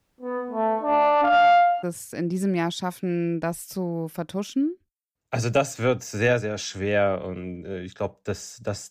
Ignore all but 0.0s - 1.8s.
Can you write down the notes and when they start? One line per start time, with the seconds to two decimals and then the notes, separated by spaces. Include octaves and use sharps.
0.21 B3
0.51 A3
0.81 D4
1.23 F5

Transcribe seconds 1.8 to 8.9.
es in diesem Jahr schaffen, das zu vertuschen? Also das wird sehr, sehr schwer. Und äh, ich glaube, dass, dass